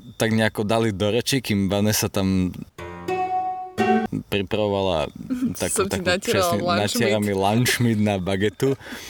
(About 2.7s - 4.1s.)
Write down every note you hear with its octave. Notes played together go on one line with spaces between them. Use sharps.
F2
F#4
A3 F#4 G4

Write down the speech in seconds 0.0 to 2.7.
tak nejako dali do reči, kým Vanessa tam